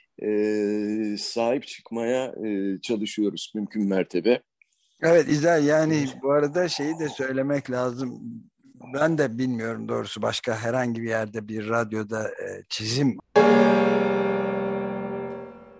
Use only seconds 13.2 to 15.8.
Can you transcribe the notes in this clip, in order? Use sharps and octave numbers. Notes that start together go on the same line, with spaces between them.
F1 G3 A#3 G#4 C#5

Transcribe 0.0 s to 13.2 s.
e, sahip çıkmaya e, çalışıyoruz mümkün mertebe. Evet İzel yani bu arada şeyi de söylemek lazım. Ben de bilmiyorum doğrusu başka herhangi bir yerde bir radyoda e, çizim